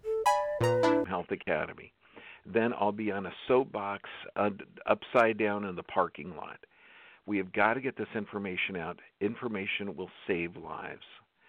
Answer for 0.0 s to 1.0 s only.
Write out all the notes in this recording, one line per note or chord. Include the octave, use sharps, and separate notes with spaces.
A4
D5 G#5 B5
A#2 B4 A#5
D4 E4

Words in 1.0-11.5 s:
Health Academy. Then I'll be on a soapbox uh, upside down in the parking lot. We have got to get this information out. Information will save lives.